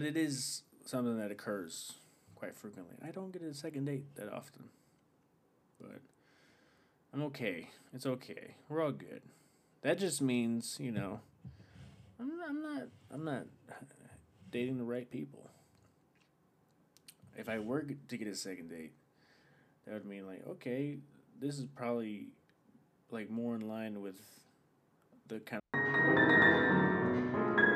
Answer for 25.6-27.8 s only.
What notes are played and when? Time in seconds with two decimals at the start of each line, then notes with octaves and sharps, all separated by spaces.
25.74 C#3 A#6
25.94 A#6
26.05 E3 G3 C4 D#4
26.17 A6
26.29 A#6
26.37 F2
26.42 A6
26.70 D3 F#3
27.02 B2
27.34 G#3 C#4 F4 A4
27.58 G#6